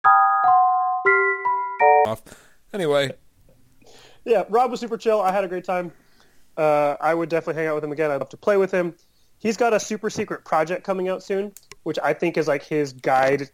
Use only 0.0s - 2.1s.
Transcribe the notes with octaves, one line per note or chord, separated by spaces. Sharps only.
G5 A5 B5 D#6 F6 G#6
F#5 C6
G4 C6 F6 B6 C7
B5
A4 D5 F#5 A#5 A#6 D7